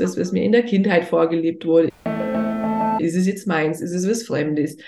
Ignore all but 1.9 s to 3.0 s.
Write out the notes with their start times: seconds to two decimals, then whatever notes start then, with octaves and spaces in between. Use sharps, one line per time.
2.06 A3
2.20 C4
2.35 A3
2.63 A3 A5
2.81 A3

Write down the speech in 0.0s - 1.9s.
was, was mir in der Kindheit vorgelebt wurde?